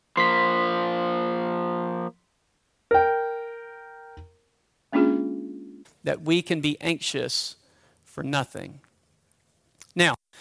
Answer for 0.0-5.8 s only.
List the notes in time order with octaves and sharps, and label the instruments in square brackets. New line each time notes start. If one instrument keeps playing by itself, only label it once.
[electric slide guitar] F3 A#3 [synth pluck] C6 B6
[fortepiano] A#4 G5
[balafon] G#3 A#3 C#4 D4 F4 G#4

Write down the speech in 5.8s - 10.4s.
that we can be anxious for nothing. Now,